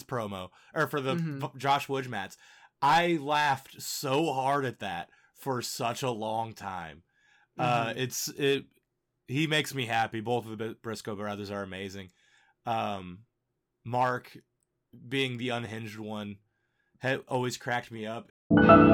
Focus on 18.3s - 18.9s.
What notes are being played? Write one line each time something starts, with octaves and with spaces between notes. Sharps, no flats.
G2 E3 A3
F#6
E5 E6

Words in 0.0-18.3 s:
promo or for the Mhm. v- josh woods mats i laughed so hard at that for such a long time uh Mhm. it's it he makes me happy. Both of the briscoe brothers are amazing. Um mark being the unhinged one had always cracked me up.